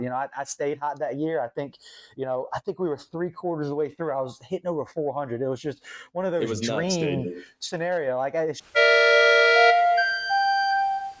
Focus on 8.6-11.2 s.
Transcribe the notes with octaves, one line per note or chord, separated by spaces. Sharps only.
A#4 D5 E5
F5
G6
G5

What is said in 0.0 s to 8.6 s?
You know, I, I, stayed hot that year. I think, you know, I think we were three quarters of the way through. I was hitting over 400. It was just one of those dream nuts, scenario. Like it's